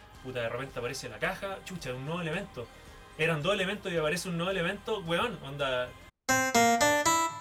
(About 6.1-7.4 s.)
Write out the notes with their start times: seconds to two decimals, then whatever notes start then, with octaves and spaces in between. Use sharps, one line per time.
6.29 C4
6.55 A#3
6.81 D4
7.06 E4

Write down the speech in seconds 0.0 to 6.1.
Puta, de repente aparece la caja, chucha, un nuevo elemento. Eran dos elementos y aparece un nuevo elemento, weón, onda.